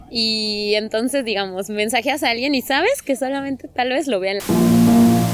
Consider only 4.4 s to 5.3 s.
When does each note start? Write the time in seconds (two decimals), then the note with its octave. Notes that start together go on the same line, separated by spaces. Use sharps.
4.49 A#1
4.68 A#2
4.87 A#1 A#3
5.06 A#2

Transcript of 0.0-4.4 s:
Y entonces, digamos, mensajeas a alguien y sabes que solamente tal vez lo vea en